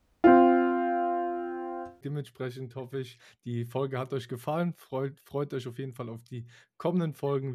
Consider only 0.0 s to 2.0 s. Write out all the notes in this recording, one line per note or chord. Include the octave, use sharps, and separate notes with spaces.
C4 F4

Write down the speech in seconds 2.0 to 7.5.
Dementsprechend hoffe ich, die Folge hat euch gefallen. Freut, freut euch auf jeden Fall auf die kommenden Folgen.